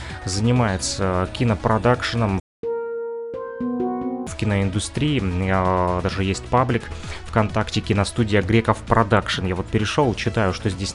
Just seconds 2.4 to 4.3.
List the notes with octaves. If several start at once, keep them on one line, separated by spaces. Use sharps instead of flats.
A#4
C5
B3
F#4
C4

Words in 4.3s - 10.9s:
в киноиндустрии. А, Даже есть паблик ВКонтакте киностудия Греков Production. Я вот перешел, читаю, что здесь